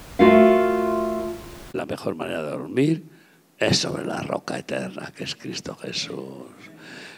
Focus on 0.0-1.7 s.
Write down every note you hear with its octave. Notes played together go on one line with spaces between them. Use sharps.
A3 F4 F#4 A#4 F5